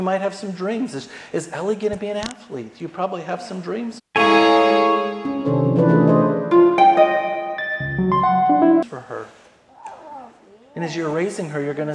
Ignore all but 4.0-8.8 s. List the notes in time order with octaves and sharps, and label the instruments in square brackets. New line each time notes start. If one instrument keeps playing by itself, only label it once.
[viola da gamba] G#3 E4 G#4 [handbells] A4 F5 A#5 [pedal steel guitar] C#5 G#5
[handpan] C#4
C3 D#3 D4 A4 C5
F3
E3 F3 D4 B4 D5
A3 C#4 D4 G#4 A4
C5 D#5
[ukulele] F4
G5
D#5
[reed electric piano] A6
C#2
F#3
C6
F#5
D4
E4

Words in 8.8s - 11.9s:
for her. And as you're raising her, you're going to